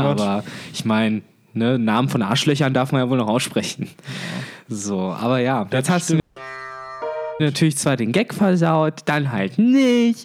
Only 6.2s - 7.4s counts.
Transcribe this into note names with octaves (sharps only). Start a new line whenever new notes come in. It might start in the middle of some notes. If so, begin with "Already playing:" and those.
C3
A#4 D#5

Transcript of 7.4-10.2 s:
mir natürlich zwar den Gag versaut, dann halt nicht.